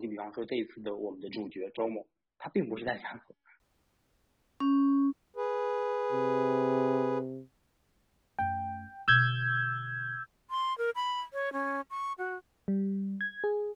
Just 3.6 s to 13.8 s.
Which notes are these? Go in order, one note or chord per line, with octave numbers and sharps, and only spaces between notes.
C#4
G#4 B4
C3
F#2 A3 G5
B2 D3 E6 G6 G#6
C6
A#4
B5
C#5
C#4
C#6
F#4
G3
G#6
G#4